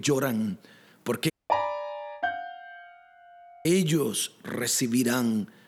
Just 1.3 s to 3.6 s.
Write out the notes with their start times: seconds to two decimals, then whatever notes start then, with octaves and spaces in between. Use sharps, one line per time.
1.50 D5 G#5 A#5 B5
2.23 F5 F#5 G6